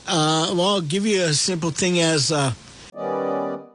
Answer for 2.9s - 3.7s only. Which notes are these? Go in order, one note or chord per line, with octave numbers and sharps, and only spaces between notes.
D#3 G3 B3 C#4 D5 D#5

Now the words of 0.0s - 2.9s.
Uh, well, I'll give you a simple thing as uh,